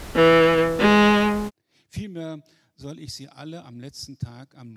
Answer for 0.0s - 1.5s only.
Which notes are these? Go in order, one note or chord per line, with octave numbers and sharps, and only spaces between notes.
E3
G#3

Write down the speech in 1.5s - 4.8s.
Vielmehr soll ich sie alle am letzten Tag